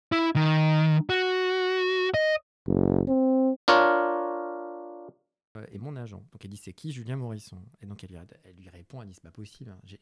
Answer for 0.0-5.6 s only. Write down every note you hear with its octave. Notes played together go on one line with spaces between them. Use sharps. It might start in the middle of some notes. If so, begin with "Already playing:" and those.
E4
D#3
F#4
D#5
F#1
C4
D4 F4 A#4 C#5